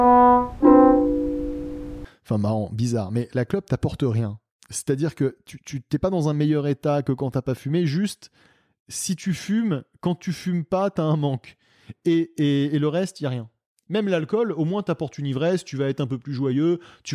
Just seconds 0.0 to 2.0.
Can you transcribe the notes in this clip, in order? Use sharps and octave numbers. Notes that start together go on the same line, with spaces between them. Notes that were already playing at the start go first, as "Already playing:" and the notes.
Already playing: B3
C4 D4 F4 B4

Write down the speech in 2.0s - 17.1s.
Enfin, marrant, bizarre. Mais la clope t'apporte rien. C'est-à-dire que tu, tu t'es pas dans un meilleur état que quand t'as pas fumé. Juste, si tu fumes, quand tu fumes pas, t'as un manque. Et, et, et le reste, y a rien. Même l'alcool, au moins t'apporte une ivresse, tu vas être un peu plus joyeux, tu